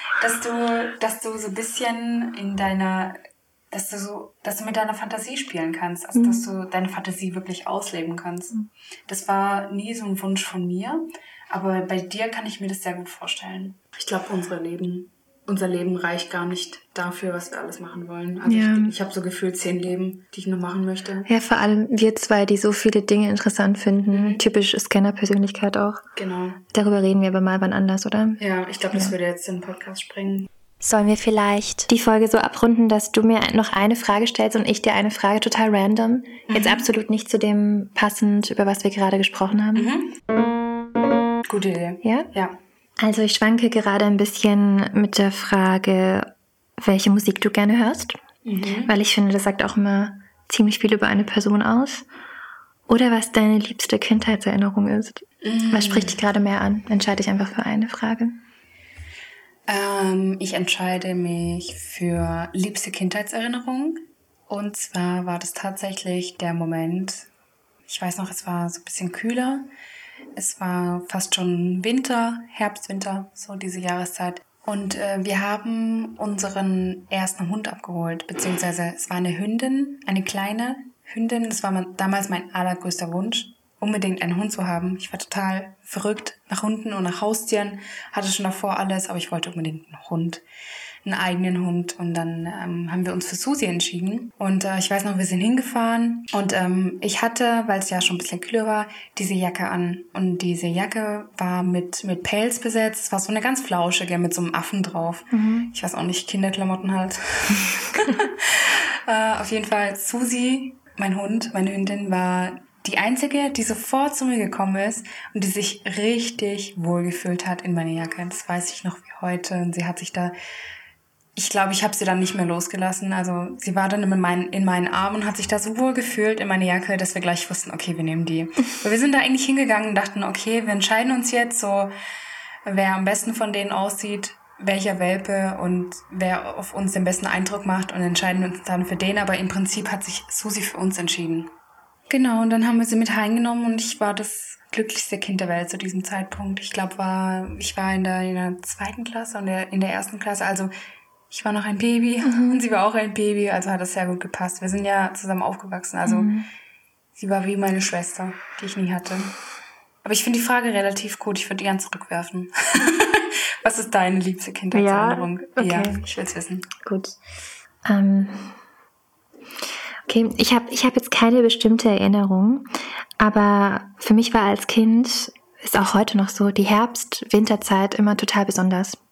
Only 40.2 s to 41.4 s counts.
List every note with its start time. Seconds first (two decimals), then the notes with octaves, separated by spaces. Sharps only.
40.29 A3
40.37 A#3
40.95 A#3
41.03 C#4
41.11 A#3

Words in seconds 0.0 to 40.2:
dass du, dass du so ein bisschen in deiner, dass du so, dass du mit deiner Fantasie spielen kannst, also dass du deine Fantasie wirklich ausleben kannst. Das war nie so ein Wunsch von mir, aber bei dir kann ich mir das sehr gut vorstellen. Ich glaube, unsere Leben, unser Leben reicht gar nicht dafür, was wir alles machen wollen. Also Ja. ich, ich habe so gefühlt zehn Leben, die ich noch machen möchte. Ja, vor allem wir zwei, die so viele Dinge interessant finden. Typisch Scanner-Persönlichkeit auch. Genau. Darüber reden wir aber mal wann anders, oder? Ja, ich glaube, das würde jetzt in den Podcast springen. Sollen wir vielleicht Die Folge so abrunden, dass du mir noch eine Frage stellst und ich dir eine Frage total random. Jetzt absolut nicht zu dem passend, über was wir gerade gesprochen haben. Mhm.